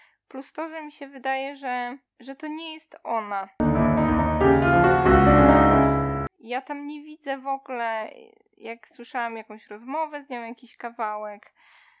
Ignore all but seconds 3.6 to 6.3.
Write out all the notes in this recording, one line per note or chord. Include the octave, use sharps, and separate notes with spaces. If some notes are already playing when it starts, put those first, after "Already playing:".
Already playing: D#2 D3 D4 D#4
D#2 E4
D#4
D#2
D#4
C#3 G4
F4
F3
F#4
C#2 F#4
D4
C#3
D#4
C#3 E4